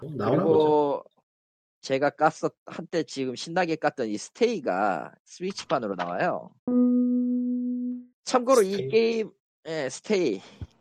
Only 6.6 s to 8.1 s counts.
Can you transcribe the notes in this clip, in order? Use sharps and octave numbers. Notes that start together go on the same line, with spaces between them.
B3